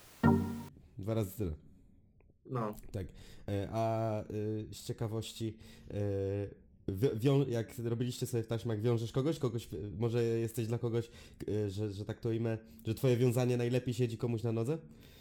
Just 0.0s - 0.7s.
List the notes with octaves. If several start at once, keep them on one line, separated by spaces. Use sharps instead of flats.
F#2 D3 G3 A#3 A#4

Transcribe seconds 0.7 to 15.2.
Dwa razy tyle. No. Tak. E, A y, z ciekawości, y, jak robiliście sobie w taśmach, wiążesz kogoś? kogoś może jesteś dla kogoś, że, że tak to ujmę, że twoje wiązanie najlepiej siedzi komuś na nodze?